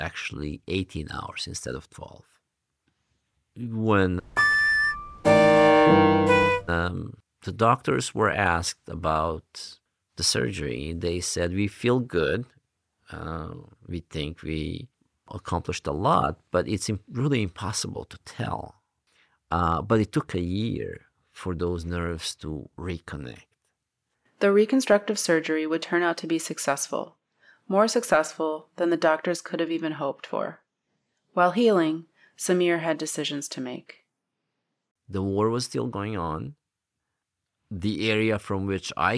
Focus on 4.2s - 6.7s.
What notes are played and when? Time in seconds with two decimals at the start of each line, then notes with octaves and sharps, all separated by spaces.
4.37 D6 A6
5.25 A1 D#3 D5
5.86 G2 E3
6.27 B4